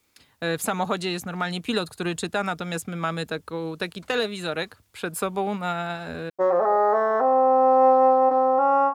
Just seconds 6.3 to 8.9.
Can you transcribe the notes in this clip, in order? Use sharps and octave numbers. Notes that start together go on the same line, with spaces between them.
F#3
F3
A3
G#3
A3
C4
C4
C#4